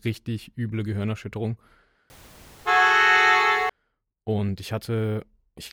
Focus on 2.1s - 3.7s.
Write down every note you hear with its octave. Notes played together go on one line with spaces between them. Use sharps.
F#4 G#4 A4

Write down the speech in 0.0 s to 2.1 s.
richtig üble Gehirnerschütterung.